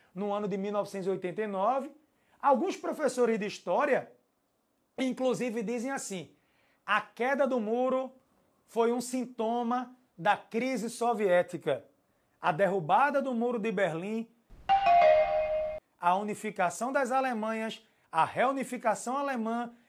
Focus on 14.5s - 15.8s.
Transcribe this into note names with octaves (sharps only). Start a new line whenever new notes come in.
G5
F5
D#5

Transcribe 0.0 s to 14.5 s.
no ano de 1989. Alguns professores de história, inclusive, dizem assim: a queda do muro foi um sintoma da crise soviética. A derrubada do muro de Berlim,